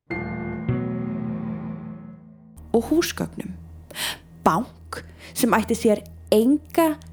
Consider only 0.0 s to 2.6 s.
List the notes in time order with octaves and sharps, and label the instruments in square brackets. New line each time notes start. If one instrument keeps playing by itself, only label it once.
[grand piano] D#1 F3 C7 [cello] E2 A2
[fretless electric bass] B2 [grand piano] F#3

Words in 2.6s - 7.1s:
og húsgögnum. Bank sem ætti sér enga